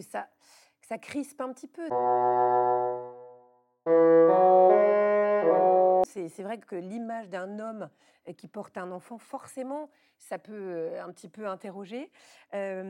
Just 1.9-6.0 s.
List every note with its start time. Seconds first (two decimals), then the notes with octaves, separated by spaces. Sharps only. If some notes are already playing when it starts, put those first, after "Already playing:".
Already playing: B2
3.86 E3
4.28 F#3
4.69 G#3
5.42 E3
5.50 F#3